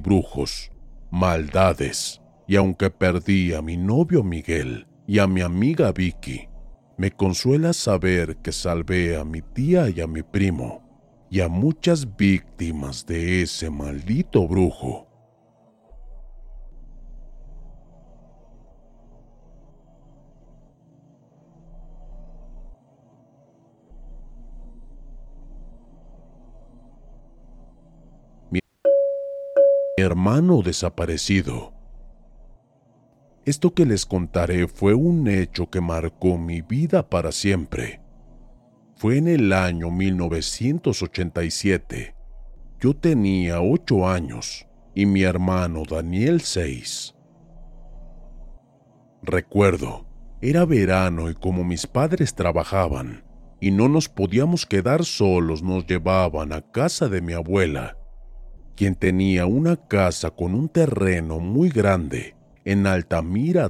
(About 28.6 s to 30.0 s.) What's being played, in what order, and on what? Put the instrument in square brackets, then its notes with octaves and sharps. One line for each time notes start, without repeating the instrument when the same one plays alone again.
[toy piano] C#5
C#5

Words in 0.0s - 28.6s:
brujos, maldades, y aunque perdí a mi novio Miguel y a mi amiga Vicky, me consuela saber que salvé a mi tía y a mi primo y a muchas víctimas de ese maldito brujo. Mi